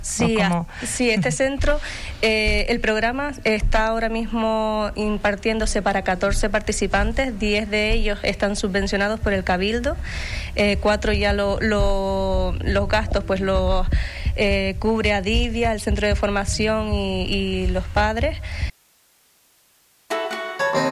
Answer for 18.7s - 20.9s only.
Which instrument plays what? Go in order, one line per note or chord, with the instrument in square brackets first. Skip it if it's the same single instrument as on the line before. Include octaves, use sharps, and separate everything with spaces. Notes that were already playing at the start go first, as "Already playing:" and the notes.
[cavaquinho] E4 F#4 A4
F#4 F#5
[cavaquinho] B4 A5 [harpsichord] C#5
[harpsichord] D#2 C4 D#4